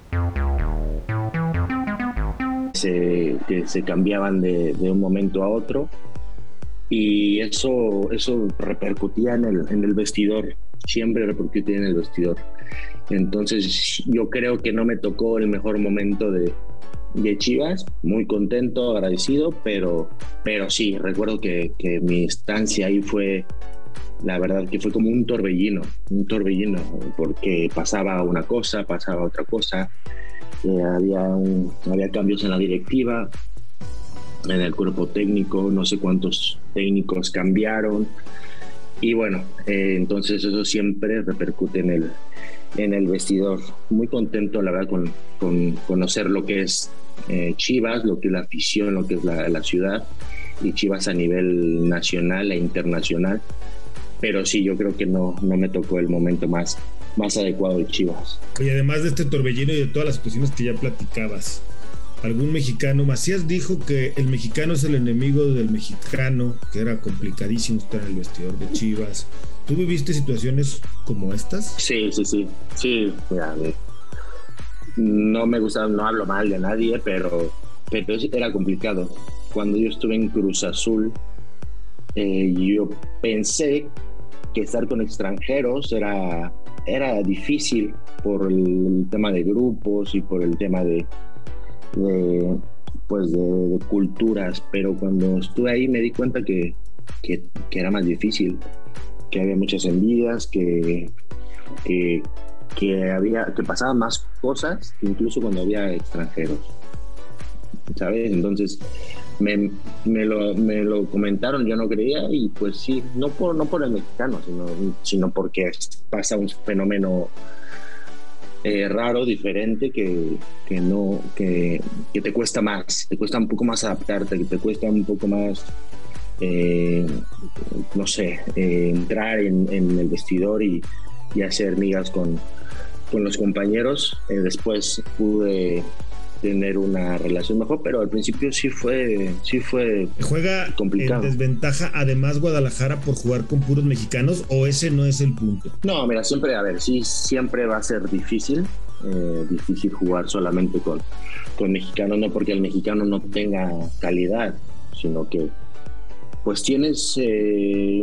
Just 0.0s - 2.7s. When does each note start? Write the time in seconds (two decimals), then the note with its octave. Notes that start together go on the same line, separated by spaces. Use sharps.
0.13 F2
0.36 C#2
0.58 D#1
1.09 A2
1.34 E3
1.54 F2
1.70 C4
1.87 G#3
2.00 B3
2.16 G#1
2.40 C4